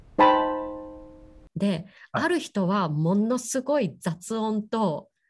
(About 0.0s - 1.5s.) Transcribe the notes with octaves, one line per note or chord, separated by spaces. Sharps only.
D#4 C5 G5 A5 B5